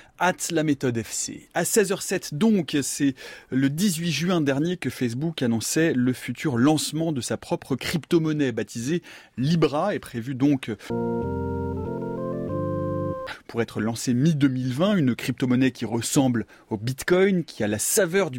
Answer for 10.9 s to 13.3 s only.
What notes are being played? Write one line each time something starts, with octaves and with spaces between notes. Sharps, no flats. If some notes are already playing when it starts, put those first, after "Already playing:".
Already playing: A#2 F3 A#3 A#4
F2 C3 G3
A4
C3 F3 A3 A#4
A#4
C5
D5
G2 D3 F3 C5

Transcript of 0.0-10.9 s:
at la méthode FC. À 16h07 donc, c'est le 18 juin dernier que Facebook annonçait le futur lancement de sa propre crypto-monnaie baptisée Libra et prévu donc